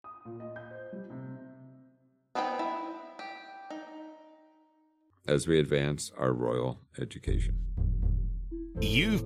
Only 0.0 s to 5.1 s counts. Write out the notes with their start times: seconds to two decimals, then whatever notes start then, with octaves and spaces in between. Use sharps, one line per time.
0.04 D#6
0.25 A#2
0.40 D#5
0.56 G6
0.71 C5
0.92 G3
1.10 C3
2.35 B3 C4 D#4 B4 G5
2.59 E4
3.19 G4
3.70 D#4